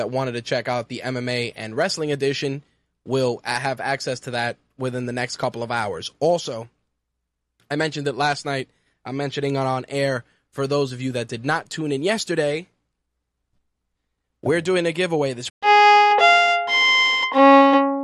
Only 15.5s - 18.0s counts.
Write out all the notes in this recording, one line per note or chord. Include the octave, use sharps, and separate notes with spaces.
G#4
F5
C6
C#4